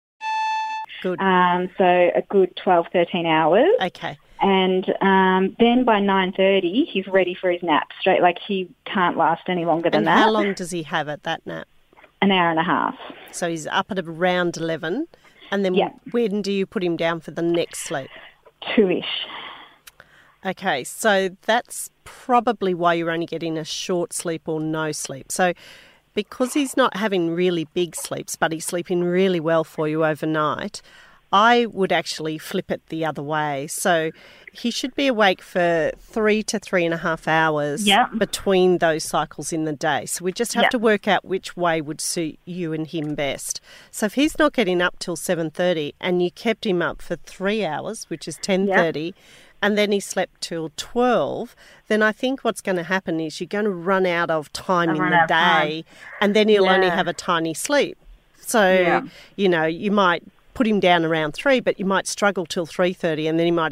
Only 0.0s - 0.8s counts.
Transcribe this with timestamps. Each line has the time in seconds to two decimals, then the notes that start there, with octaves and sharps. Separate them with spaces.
0.22 A5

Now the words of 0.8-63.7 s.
Good. um, so a good 12, 13 hours. Okay. And um, then by 9.30, he's ready for his nap straight. Like he can't last any longer than And that. how long does he have at that nap? An hour and a half. So he's up at around 11. And then Yeah. when do you put him down for the next sleep? Two-ish. Okay, so that's probably why you're only getting a short sleep or no sleep. So, because he's not having really big sleeps, but he's sleeping really well for you overnight, I would actually flip it the other way. So, he should be awake for three to three and a half hours Yeah. between those cycles in the day. So, we just have Yeah. to work out which way would suit you and him best. So, if he's not getting up till 7:30 and you kept him up for three hours, which is 10:30 and then he slept till 12, then I think what's going to happen is you're going to run out of time I'll in the time. day and then he'll only have a tiny sleep. So, Yeah. you know, you might put him down around 3, but you might struggle till 3:30 and then he might